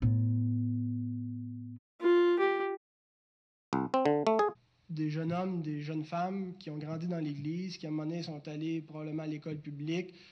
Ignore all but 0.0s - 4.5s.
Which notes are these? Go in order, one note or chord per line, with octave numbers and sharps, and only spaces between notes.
A2 B3
F4
G4
C2
C4
D3
A3
G#4